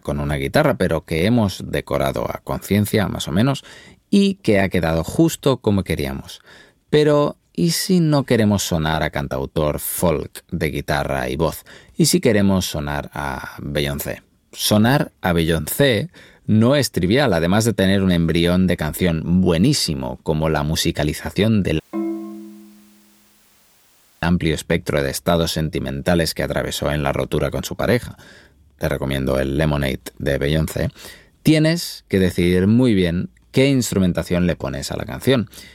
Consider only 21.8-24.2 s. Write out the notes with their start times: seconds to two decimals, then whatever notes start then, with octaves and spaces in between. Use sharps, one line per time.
21.93 G#3 E4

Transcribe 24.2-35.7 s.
amplio espectro de estados sentimentales que atravesó en la rotura con su pareja te recomiendo el Lemonade de Beyoncé, tienes que decidir muy bien qué instrumentación le pones a la canción.